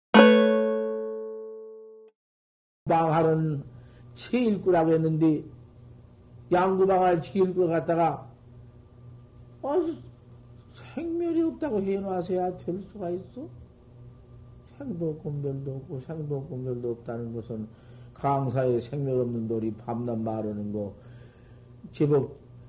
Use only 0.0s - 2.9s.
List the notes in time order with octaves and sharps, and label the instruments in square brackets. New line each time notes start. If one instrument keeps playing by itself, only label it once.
[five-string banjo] A3 B4 C#5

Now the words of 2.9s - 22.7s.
방할은 제일구라고 했는데 양구방할 제일구 갖다가 아, 생멸이 없다고 해놔서야 될 수가 있어? 생도 없고 멸도 없고 생도 없고 멸도 없다는 것은 강사에 생명 없는 돌이 밤낮 말하는 거 제법